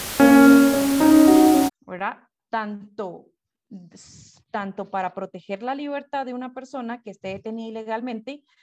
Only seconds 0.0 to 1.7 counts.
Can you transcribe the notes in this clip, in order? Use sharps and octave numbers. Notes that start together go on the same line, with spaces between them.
A#3 C#4
C#4
C#4
C#4 D#4
F#4
C#4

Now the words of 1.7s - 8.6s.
¿verdad? Tanto, tanto para proteger la libertad de una persona que esté detenida ilegalmente,